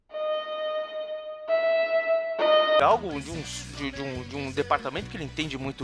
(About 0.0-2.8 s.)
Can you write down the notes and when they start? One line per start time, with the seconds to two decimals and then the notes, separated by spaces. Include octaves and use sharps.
0.12 D#5
1.48 E5
2.39 D#5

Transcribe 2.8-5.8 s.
algo, de um, de, um, de um departamento que ele entende muito